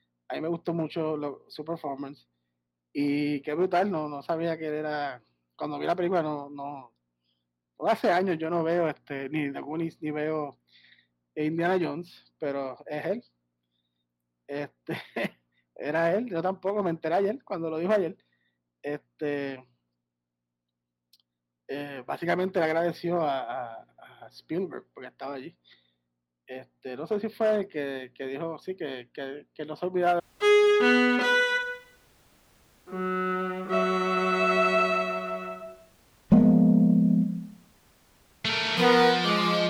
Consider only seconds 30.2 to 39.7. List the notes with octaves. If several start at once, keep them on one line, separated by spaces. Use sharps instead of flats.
G#4
B3
B4
F#3
F#3 E5
F3 G#3 A#3 B3
A3 A#4
F3 B3 A#4
G#3 D6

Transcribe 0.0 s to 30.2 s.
a mí me gustó mucho su performance, Y qué brutal, no, no sabía que él era. Cuando vi la película, no, no. Hace años yo no veo este, ni The Goonies, ni veo Indiana Jones, pero es él. Este, era él, yo tampoco me enteré ayer, cuando lo dijo ayer. Este, eh, básicamente le agradeció a, Spielberg porque estaba allí. Este, no sé si fue que, que dijo, sí, que, que, que, no se olvidaba